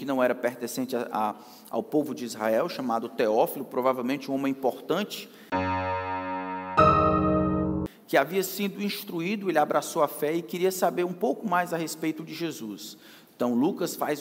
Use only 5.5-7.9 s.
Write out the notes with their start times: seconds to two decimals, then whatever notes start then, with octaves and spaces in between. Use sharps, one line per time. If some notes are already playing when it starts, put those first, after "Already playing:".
5.52 F#2
6.77 F#1 D#2 D#5 D#6 E6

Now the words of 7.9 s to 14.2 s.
que havia sido instruído, ele abraçou a fé e queria saber um pouco mais a respeito de Jesus. Então, Lucas faz